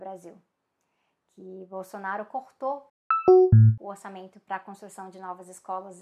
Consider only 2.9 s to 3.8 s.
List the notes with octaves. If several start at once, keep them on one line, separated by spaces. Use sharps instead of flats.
E6
F#4
A2